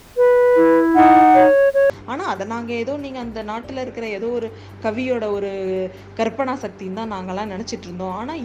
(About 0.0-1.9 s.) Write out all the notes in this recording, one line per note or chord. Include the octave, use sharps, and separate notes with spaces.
B4
E4
D#4 F#5
C#5
C#5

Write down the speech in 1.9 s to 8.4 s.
ஆனால் அதை நாங்கள் ஏதோ நீங்கள் அந்த நாட்டில் இருக்கிற ஏதோ ஒரு கவியோட ஒரு கற்பனா சக்தின்னு தான் நாங்கள்லாம் நினச்சிட்ருந்தோம் இருந்தோம்.